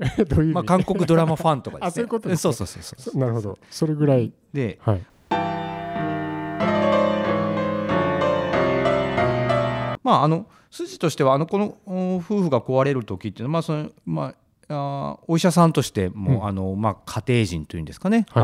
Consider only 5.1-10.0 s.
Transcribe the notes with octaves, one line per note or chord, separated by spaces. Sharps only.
G2 E3 G5 A5
G2 D#3
G#2 F3 E5
D#5
D5
C#5 D#5
C5 D5
G#2 E3 C#5
C5
F#2 D3 F3 C#5
C5 D5
C2 C3 F3 C#5 D#5
D5 E5
C#2 B2 D#5 F5
D5 E5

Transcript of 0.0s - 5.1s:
いう意味、まあ、韓国ドラマファンとかですね。あそういうことですねそうそうそうそう。なるほど。それぐらい。で、はい。